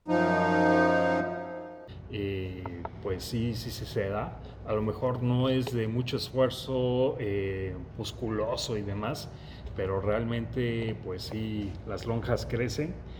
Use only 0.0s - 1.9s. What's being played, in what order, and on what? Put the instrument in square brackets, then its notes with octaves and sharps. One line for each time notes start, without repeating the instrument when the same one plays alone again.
[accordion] F#2 F3 D#4